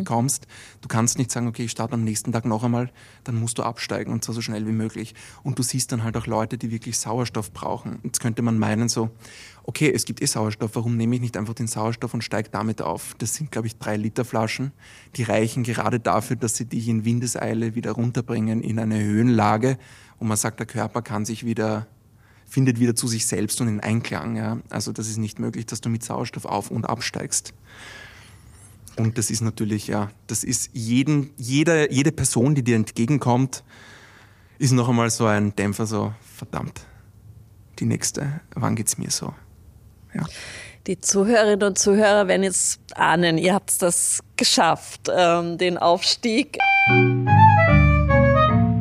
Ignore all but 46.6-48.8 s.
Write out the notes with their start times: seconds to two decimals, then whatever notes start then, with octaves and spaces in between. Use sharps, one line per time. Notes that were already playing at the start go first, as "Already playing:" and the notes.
Already playing: G5
46.86 B2 G#3 C#4 F#4
47.27 G#2 D#3 G#3 G#5
47.37 A5
47.47 G#5
47.58 E5
47.68 D2 D3 G3 D5
48.09 B2 G#3 B3 C#5
48.22 C#5
48.35 D#5
48.49 A2 F3 A#3